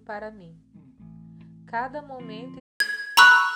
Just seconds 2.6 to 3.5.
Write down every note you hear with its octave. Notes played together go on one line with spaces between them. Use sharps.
G#6
A#5 B5 C#6 E6 F#6